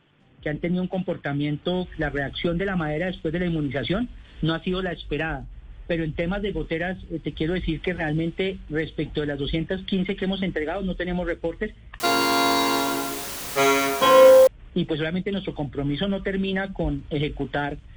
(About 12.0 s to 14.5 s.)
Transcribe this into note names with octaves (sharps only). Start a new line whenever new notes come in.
C#3 A#3 F4
C#3
A2 B3 C#4 C5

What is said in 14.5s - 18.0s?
y pues obviamente nuestro compromiso no termina con ejecutar